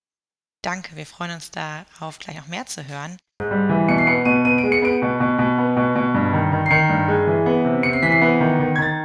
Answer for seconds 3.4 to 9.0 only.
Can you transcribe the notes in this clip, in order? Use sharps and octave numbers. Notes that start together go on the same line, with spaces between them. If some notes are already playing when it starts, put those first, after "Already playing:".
Already playing: G#2
G3
E3
B2 C#7
C7
B3 C#7
B2 D#7
B3 D#7
D7
G#3
C#7
B3 D7
B2
B2
B2
B3
B2
B2
G2
D#3
D#3
C7
D#3 C#7
G2
G#3
E3
B3
C3
C3 C#7
C7
E3 B6
C7
B3
D#3
D#3
G#6
D#3 A6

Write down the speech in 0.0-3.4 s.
Danke, wir freuen uns darauf, gleich noch mehr zu hören.